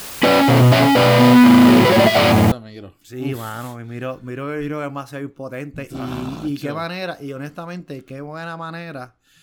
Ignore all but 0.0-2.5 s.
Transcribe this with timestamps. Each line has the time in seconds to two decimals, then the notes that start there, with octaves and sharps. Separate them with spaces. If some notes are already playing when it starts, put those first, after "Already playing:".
0.23 C#4 B4 D5
0.48 B2
0.72 C#4 C#5 E5
0.95 B2 B4 D5
1.19 B3
1.44 A2
1.67 F#3
1.85 B4
1.91 A2 C#5
1.99 D5
2.07 E5
2.14 F#2 D5 F#5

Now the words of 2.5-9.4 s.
de Miro. Sí, mano, y Miro, Miro, Miro es demasiado potente. Y, y qué manera, y honestamente, qué buena manera